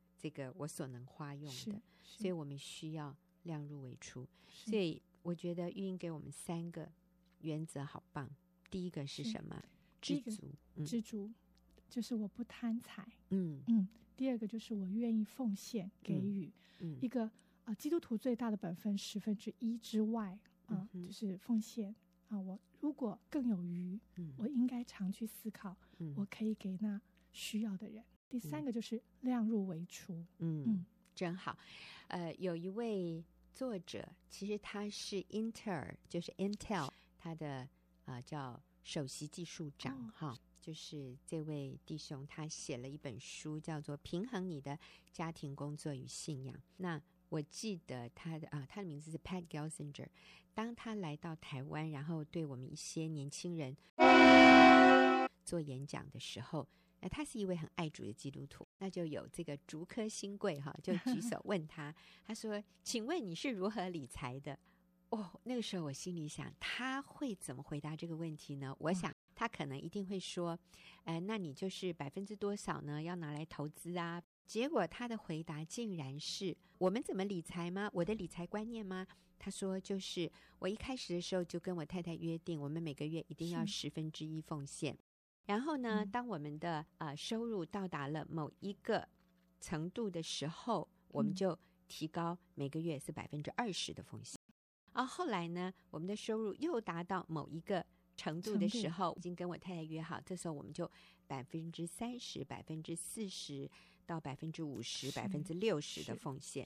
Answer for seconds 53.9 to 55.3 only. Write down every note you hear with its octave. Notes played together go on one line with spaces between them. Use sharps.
C4 E4 F#4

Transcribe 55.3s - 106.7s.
做演讲的时候，那他是一位很爱主的基督徒，那就有这个竹科新贵哈，就举手问他，他说：“请问你是如何理财的？”哦，那个时候我心里想，他会怎么回答这个问题呢？我想。他可能一定会说：“哎，那你就是百分之多少呢？要拿来投资啊？”结果他的回答竟然是：“我们怎么理财吗？我的理财观念吗？”他说：“就是我一开始的时候就跟我太太约定，我们每个月一定要十分之一奉献。然后呢，嗯、当我们的呃收入到达了某一个程度的时候，我们就提高每个月是百分之二十的奉献。而、嗯、后来呢，我们的收入又达到某一个。”程度的时候，已经跟我太太约好，这时候我们就百分之三十、百分之四十到百分之五十、百分之六十的奉献。